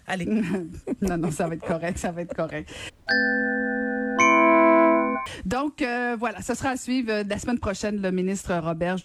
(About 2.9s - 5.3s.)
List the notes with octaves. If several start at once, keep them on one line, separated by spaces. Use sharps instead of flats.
A3 C4 B4 G6 A6
E4 C6 C#7 D7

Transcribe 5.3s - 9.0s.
Donc, euh, voilà, ce sera à suivre euh, la semaine prochaine, le ministre Roberge.